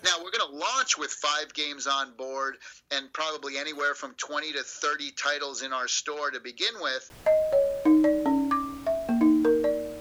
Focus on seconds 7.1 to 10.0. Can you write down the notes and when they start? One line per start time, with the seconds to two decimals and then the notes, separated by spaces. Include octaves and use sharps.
7.26 D#5
7.53 C#5
7.85 D#4
8.04 D5
8.26 C#4
8.51 D6
8.87 E5
9.09 A#3
9.21 D#4
9.45 A#4
9.64 D5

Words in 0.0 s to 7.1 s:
Now we're going to launch with five games on board and probably anywhere from 20 to 30 titles in our store to begin with.